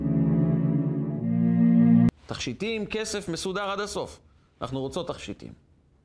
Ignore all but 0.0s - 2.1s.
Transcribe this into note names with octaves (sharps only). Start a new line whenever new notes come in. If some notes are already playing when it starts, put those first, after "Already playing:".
Already playing: D2 C#3 E3
A#2 F3 A#3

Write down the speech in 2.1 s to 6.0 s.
תכשיטים, כסף מסודר עד הסוף. אנחנו רוצות תכשיטים.